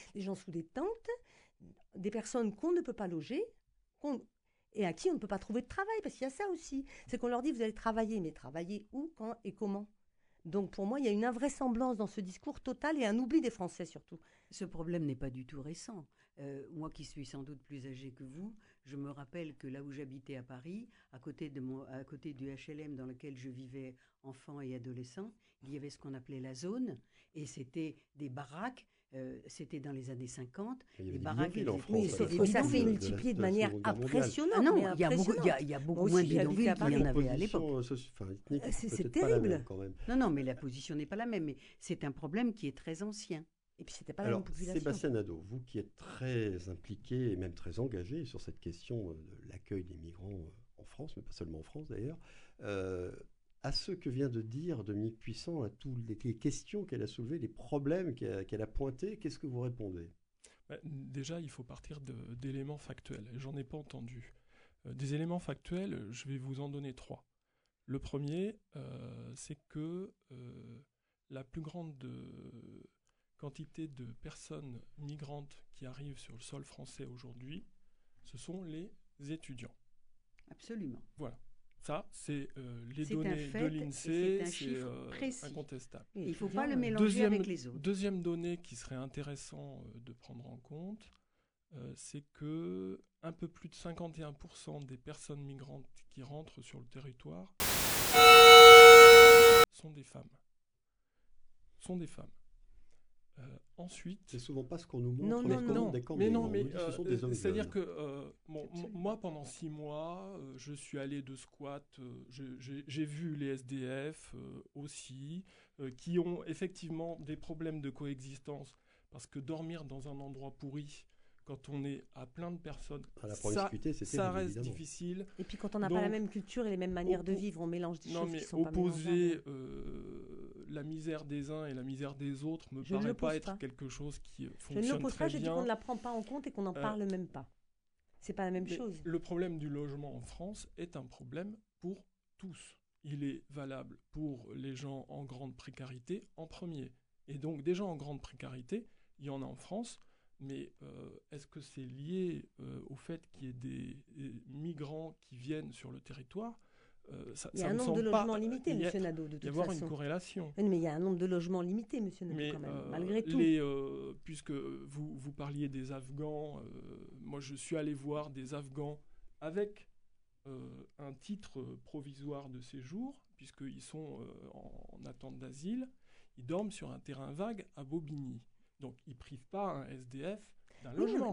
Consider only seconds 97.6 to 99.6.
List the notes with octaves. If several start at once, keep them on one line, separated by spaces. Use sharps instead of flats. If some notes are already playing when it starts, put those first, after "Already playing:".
A#4 F#5 E6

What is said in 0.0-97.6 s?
Les gens sous des tentes, des personnes qu'on ne peut pas loger, et à qui on ne peut pas trouver de travail, parce qu'il y a ça aussi. C'est qu'on leur dit, vous allez travailler, mais travailler où, quand et comment? Donc pour moi, il y a une invraisemblance dans ce discours total et un oubli des Français surtout. Ce problème n'est pas du tout récent. Euh, moi qui suis sans doute plus âgé que vous, je me rappelle que là où j'habitais à Paris, à côté, de mon, à côté du HLM dans lequel je vivais enfant et adolescent, il y avait ce qu'on appelait la zone, et c'était des baraques euh, c'était dans les années 50. Les baraques en France, ça s'est multiplié de, manière impressionnante. Ah non, il y, a beaucoup, il y a beaucoup moins de bidonvilles qu'il y en avait à l'époque. C'est terrible. Non, non, mais la position n'est pas la même. Mais c'est un problème qui est très ancien. Et puis, c'était pas la même population. Sébastien Nadeau, vous qui êtes très impliqué et même très engagé sur cette question de l'accueil des migrants en France, mais pas seulement en France d'ailleurs, à ce que vient de dire Dominique Puissant, à toutes les questions qu'elle a soulevées, les problèmes qu'elle a, pointés, qu'est-ce que vous répondez? Bah, Déjà, il faut partir d'éléments factuels. J'en ai pas entendu. Euh, des éléments factuels, je vais vous en donner trois. Le premier, euh, c'est que euh, la plus grande quantité de personnes migrantes qui arrivent sur le sol français aujourd'hui, ce sont les étudiants. Absolument. Voilà. Ça, c'est euh, les données de l'INSEE, c'est euh, incontestable. il ne faut pas le mélanger avec les autres. Deuxième donnée qui serait intéressant euh, de prendre en compte, c'est que un peu plus de 51% des personnes migrantes qui rentrent sur le territoire